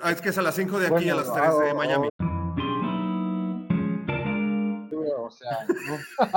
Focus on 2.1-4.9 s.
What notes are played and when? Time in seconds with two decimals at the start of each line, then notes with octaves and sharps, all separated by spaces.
2.20 F2 E3
2.56 B1 C#4 D4 G4 G#4 C6
2.81 F#3 A#3 B3 D#4 E4
3.70 F3 G#3 C#4
4.08 D2 C#3 F4 A#4 D5 A5
4.25 G#3 D4 A#4 F5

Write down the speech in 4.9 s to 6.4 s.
o sea,